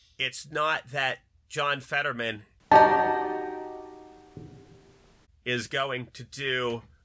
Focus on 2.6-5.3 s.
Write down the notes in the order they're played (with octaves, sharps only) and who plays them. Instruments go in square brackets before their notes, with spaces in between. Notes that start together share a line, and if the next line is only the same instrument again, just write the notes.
[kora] D#4 G4 [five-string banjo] F#4 D#5 [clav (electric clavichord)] A5